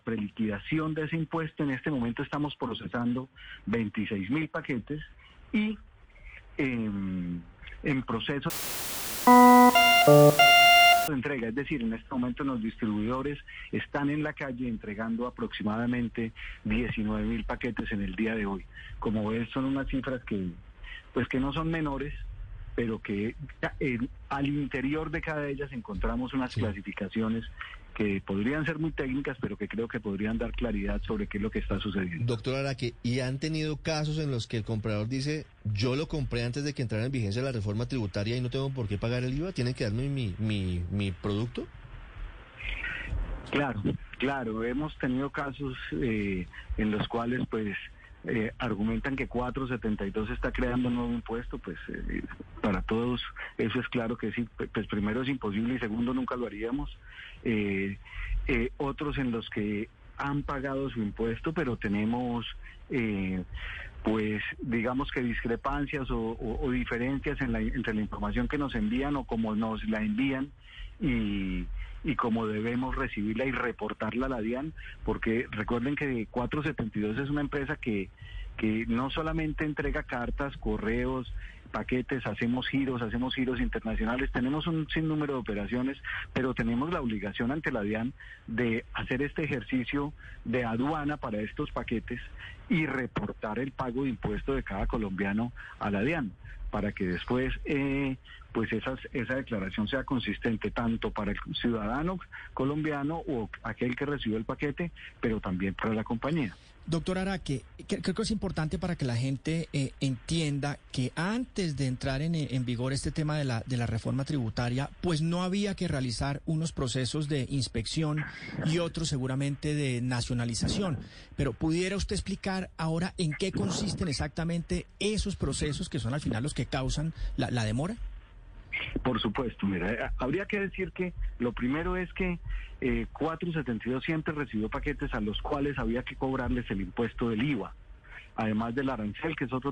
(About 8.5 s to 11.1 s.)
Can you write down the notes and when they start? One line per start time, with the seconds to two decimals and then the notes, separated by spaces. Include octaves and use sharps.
9.27 B3
9.75 F5
10.07 D3
10.39 F5